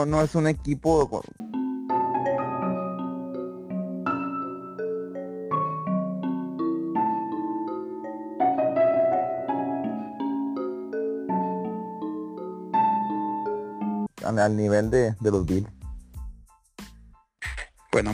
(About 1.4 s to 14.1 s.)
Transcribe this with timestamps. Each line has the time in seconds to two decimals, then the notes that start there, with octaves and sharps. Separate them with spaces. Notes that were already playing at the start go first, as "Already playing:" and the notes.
Already playing: A3
1.54 C4
1.89 F#4 A5
2.14 G#5
2.26 C#5
2.38 D#6
2.62 F#3 D#6
2.99 C4
3.34 F#4
3.70 F#3
4.06 C#4 E6
4.42 F#4
4.79 A4
5.15 C#5
5.51 D#3 C#6
5.87 F#3
6.23 C4
6.59 E4
6.95 A3 A5
7.32 D#4
7.68 F#4
8.04 C#5
8.40 C#4 F#5
8.58 D#5
8.76 F#4 E5
8.94 E5
9.12 C#5 F#5
9.48 C#4 G#5
9.84 A3
10.20 C#4
10.56 F#4
10.93 A4
11.29 F#3 A5
11.65 A3
12.02 D#4
12.38 F#4
12.73 G#3 A5
13.10 D#4
13.46 G#4
13.81 G#3